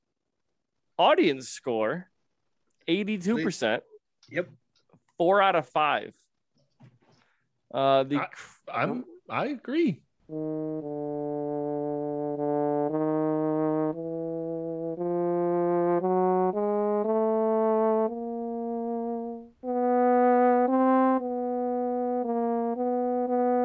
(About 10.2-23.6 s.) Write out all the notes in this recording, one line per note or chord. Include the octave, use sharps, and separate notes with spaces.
D#3
D3
D3
D#3
E3
F3
F#3
G#3
A3
A#3
B3
C4
B3
A#3
B3
B3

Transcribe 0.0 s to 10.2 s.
Audience score 82%. Yep. Four out of five. Uh, the I- I'm I agree.